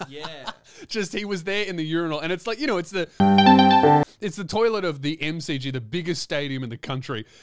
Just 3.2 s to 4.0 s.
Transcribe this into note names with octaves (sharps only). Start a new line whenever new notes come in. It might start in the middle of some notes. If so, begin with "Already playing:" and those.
Already playing: G2 G5
G5
C4 A5
G5
A5
D3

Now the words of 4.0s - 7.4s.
it's the toilet of the MCG the biggest stadium in the country